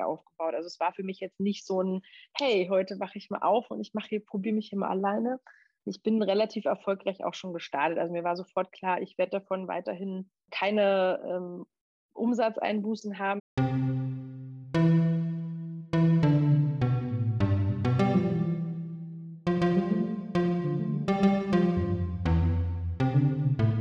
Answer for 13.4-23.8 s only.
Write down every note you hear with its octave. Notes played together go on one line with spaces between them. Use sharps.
C3
E3
E3
D3
C3
B2
A2
G2
B2
B2
G3
F3
E3
F3
F3
G3
A3
F3
D3
A3
G3
G3
G3
F3
F2
G2
F2
E2
E2
F2
C3
D3
C3
B2
A2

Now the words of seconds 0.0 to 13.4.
aufgebaut. Also es war für mich jetzt nicht so ein, hey, heute wache ich mal auf und ich mache hier, probiere mich immer alleine. Ich bin relativ erfolgreich auch schon gestartet. Also mir war sofort klar, ich werde davon weiterhin keine ähm, Umsatzeinbußen haben.